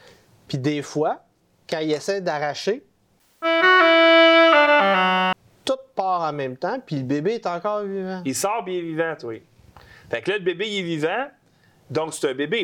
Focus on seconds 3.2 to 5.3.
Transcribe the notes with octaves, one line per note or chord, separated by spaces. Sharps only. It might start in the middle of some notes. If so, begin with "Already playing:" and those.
E4
F#4
E4
D4
D4
G3
F#3